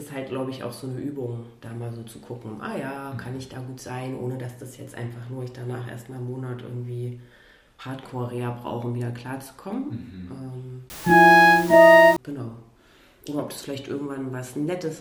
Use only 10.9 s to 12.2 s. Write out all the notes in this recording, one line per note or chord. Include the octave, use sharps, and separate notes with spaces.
F3 E4 G#5
E4 D#5 E5 A#5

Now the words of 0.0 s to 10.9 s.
es halt, glaube ich, auch so eine Übung, da mal so zu gucken, ah ja, kann ich da gut sein, ohne dass das jetzt einfach nur ich danach erstmal einen Monat irgendwie Hardcore-Reha brauche, um wieder klarzukommen. Mhm. Ähm,